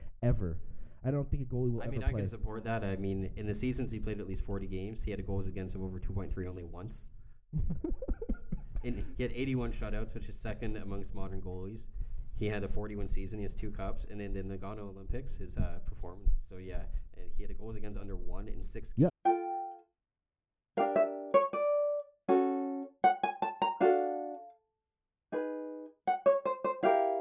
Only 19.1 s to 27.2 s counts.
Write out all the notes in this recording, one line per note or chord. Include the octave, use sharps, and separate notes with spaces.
F4 A4 G5
D4 G4 A#4 F5
E5
C#5
D5
C#4 F#4 A4
F#5
G#5
A5
A#5
D4 F#4 A4 F5
D#4 G#4 B4
F#5
C#5
C5
C5
E4 G4 A#4 F5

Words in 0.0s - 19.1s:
Ever. I don't think a goalie will I ever mean, I play. can support that. I mean, in the seasons he played at least 40 games, he had a goals against him over 2.3 only once. and he had 81 shutouts, which is second amongst modern goalies. He had a 41 season. He has two cups, and then the Nagano Olympics, his uh, performance. So yeah, and he had a goals against under one in six Yeah.